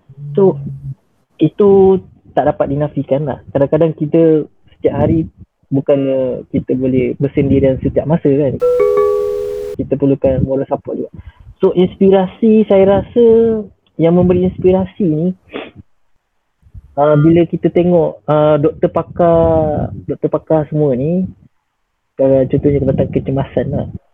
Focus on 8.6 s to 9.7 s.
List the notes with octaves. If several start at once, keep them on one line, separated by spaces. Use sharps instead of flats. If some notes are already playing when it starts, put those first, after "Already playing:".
B4
G#4
G#4